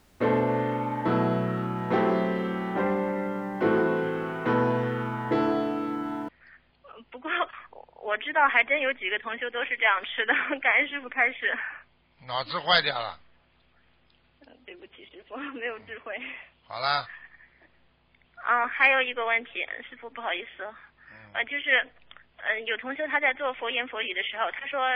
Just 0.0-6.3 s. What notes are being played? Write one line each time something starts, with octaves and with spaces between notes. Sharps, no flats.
B2 A3 D4 A4 C5
B2 F#3 A3 E4
F#3 A3 C4 E4 G4
G3 D4 G4 C5
A2 E3 A3 C4 F#4
B2 A3 E4 B4
D3 A3 E4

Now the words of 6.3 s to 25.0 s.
不过我知道还真有几个同修都是这样吃的， 感恩师傅开始。脑子坏掉了。嗯对不起，师傅没有智慧。好了，啊，还有一个问题，师傅不好意思，嗯，呃，就是，嗯、有同修他在做佛言佛语的时候，他说